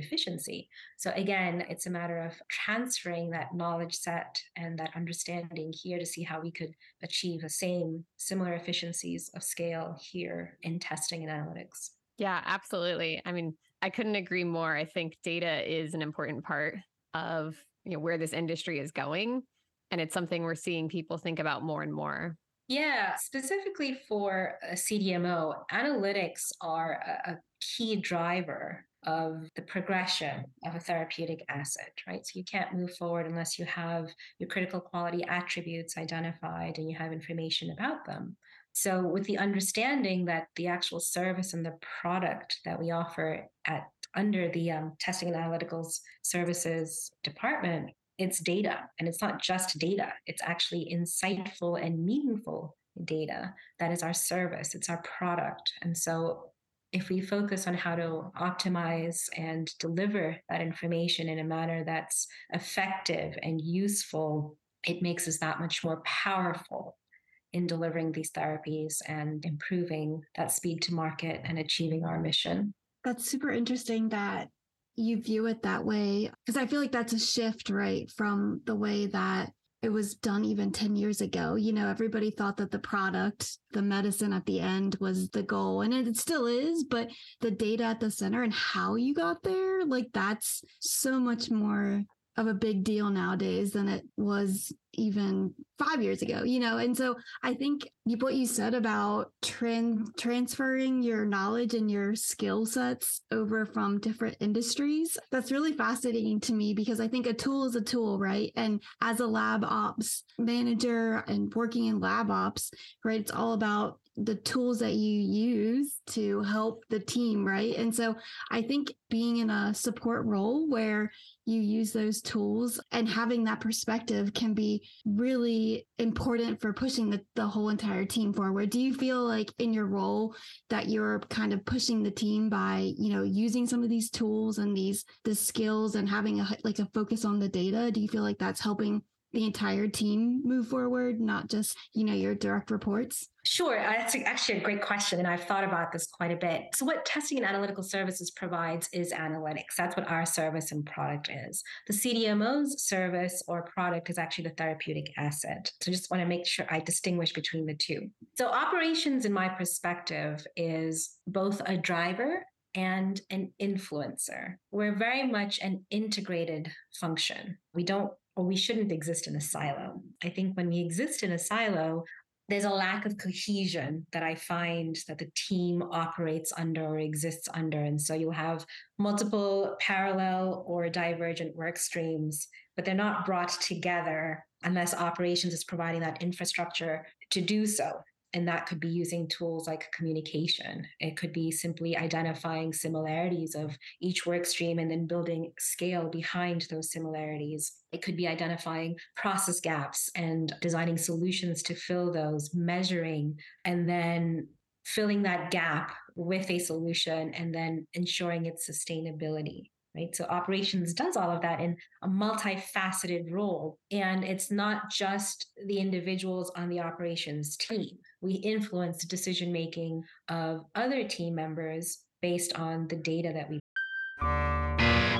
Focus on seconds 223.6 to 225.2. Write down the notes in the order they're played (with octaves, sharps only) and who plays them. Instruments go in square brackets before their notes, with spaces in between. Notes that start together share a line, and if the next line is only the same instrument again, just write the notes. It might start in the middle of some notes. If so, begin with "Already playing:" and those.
[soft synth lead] G6
[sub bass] D#2 [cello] D3 [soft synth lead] D6
[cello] F#2 A#2 [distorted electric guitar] G#4 B4